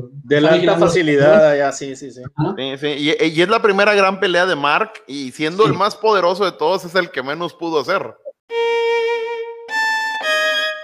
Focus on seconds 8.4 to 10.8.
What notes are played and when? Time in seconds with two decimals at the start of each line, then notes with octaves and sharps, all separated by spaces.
8.51 A#4
9.70 A5
10.23 D#5 G#6